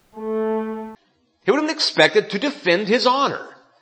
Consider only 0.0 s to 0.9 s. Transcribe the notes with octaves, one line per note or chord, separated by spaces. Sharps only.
A3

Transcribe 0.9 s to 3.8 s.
He would have been expected to defend his honor.